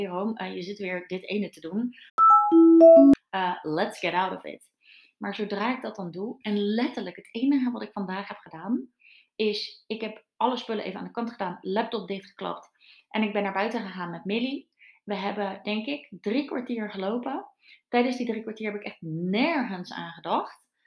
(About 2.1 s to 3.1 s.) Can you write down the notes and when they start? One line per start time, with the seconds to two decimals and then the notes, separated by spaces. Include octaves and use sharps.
2.18 E6
2.30 G#5
2.52 E4
2.81 E5
2.96 C#4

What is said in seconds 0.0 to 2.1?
Rom, uh, je zit weer dit ene te doen.